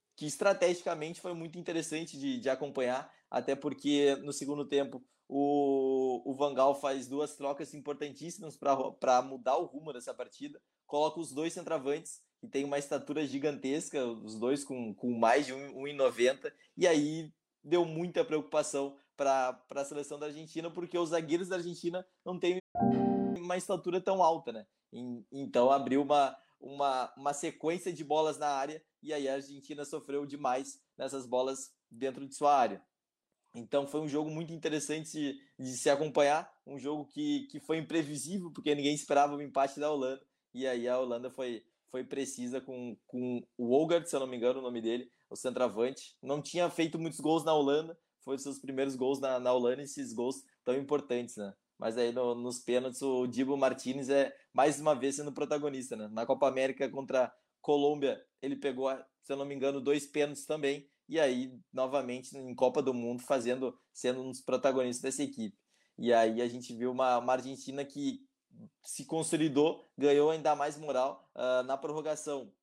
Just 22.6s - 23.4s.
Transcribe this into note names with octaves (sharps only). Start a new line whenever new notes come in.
F5
C3 G3 A#3 G5